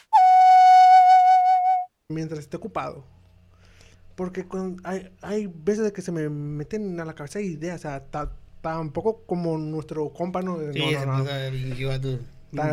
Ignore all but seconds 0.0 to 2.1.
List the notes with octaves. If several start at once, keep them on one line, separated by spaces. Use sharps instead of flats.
A5
F#5